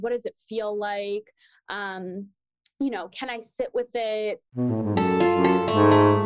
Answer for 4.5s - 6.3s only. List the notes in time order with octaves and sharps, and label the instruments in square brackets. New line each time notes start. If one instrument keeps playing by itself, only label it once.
[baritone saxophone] B2
A2
G#2
[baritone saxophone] F#2 [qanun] A4
[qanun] F4
[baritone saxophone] F#2
[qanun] A4
[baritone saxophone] G#2 [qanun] A3
[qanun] A3